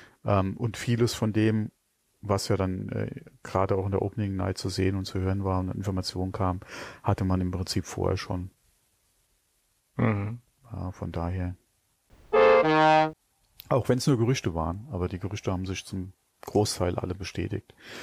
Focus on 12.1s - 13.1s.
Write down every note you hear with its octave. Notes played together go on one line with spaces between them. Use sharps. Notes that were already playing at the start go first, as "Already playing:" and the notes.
A#3 G#4 A4 C5
D#3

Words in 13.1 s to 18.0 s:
Auch wenn es nur Gerüchte waren, aber die Gerüchte haben sich zum Großteil alle bestätigt.